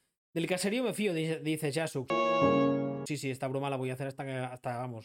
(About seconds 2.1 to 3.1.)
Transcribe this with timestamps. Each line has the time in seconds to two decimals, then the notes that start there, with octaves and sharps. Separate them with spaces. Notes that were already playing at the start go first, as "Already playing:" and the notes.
Already playing: E3 A#3 F4 C#5
2.41 C#3 G3 A#3 C#4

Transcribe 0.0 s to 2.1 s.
Del caserío me fío, dice Jasuk.